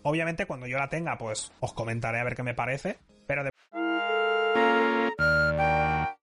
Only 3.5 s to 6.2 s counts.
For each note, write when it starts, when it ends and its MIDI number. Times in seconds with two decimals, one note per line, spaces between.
3.75 5.03 56
3.75 3.97 64
3.75 5.03 70
3.75 5.03 77
4.07 5.09 69
4.55 5.08 58
4.55 5.08 61
4.55 5.08 65
4.55 5.13 82
5.19 6.04 39
5.19 5.82 74
5.19 5.50 89
5.58 6.10 62
5.58 6.10 66
5.58 6.10 70
5.58 6.08 79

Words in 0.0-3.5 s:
Obviamente cuando yo la tenga, pues os comentaré a ver qué me parece, pero de